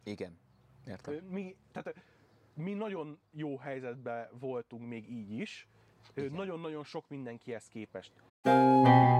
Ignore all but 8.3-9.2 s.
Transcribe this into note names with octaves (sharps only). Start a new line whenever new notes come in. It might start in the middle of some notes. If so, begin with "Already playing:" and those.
C3 A#4 C5 F5 G#5
B2 F#4 G4 B4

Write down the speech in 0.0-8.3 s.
Igen, értem. Ö, Mi, tehát mi nagyon jó helyzetben voltunk még így is, nagyon-nagyon sok mindenkihez képest.